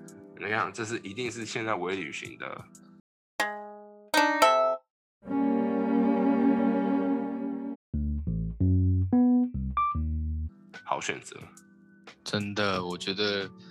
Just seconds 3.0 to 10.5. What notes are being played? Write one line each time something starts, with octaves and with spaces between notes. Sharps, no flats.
G#3
D4 D#4
C3 A4 E5
G3 A#3 C#4
D2
A1
F#2
B3
C2
D6
D#2